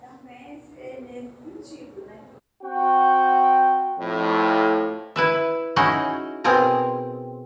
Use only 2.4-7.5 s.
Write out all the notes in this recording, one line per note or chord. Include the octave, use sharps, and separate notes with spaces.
C4 F#4 F#5 G5
F2 A2
E4 B4 E5
C#4 D#4 E4 F#4 G#4 D#5
B2 C4 G#4 A#4 G#5 A#5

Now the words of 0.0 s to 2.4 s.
Também é nesse sentido, né?